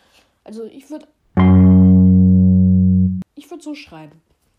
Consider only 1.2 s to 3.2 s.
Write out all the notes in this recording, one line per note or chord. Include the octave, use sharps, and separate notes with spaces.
F#2 C6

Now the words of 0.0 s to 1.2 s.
Also ich würde